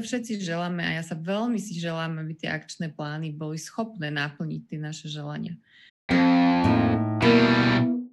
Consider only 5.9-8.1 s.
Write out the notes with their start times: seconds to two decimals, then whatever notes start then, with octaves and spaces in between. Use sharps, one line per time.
6.11 F2 C4
6.64 A2 A#3 D#4
7.22 B2 G3 A#3 B3 E4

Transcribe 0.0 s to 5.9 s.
všetci želáme a ja sa veľmi si želám, aby tie akčné plány boli schopné naplniť tie naše želania.